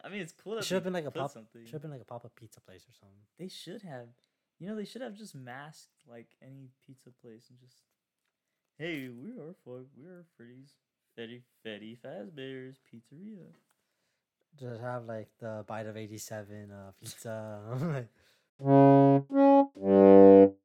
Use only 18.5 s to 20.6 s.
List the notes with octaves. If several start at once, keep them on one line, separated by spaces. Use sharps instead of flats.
C#3
C#4
G2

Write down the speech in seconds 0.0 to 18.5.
I mean, it's cool that should have been like a pop. something. Should have been like a pop up pizza place or something. They should have. You know, they should have just masked like any pizza place and just, hey, we are for we are Freddy's Freddy Freddy Fazbear's Pizzeria. Just have like the bite of eighty seven uh, pizza.